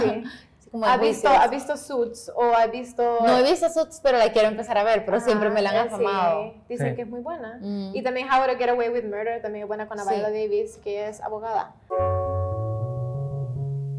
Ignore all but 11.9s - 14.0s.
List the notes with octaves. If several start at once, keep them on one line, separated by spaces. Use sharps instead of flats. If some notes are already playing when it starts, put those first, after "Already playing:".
Already playing: F#4 A4 C#5 F#5 C#6
F#2
F#2
A2
A2
B2
B2
C#3
C#3
B2
C#3